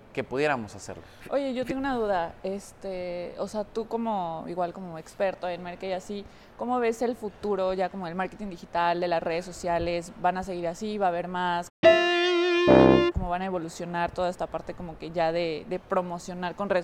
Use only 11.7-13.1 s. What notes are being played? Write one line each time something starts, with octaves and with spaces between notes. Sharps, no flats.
F4 E5
C2 D4